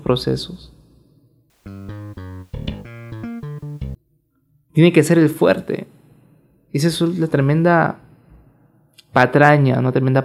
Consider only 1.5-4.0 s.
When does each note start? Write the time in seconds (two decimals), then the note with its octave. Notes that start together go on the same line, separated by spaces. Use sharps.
1.66 G2
1.89 G#2
2.17 F#2
2.53 D1
2.71 G1
2.85 A#2
3.12 A2
3.23 A#3
3.43 D3
3.62 D3
3.81 C2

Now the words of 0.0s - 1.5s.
procesos.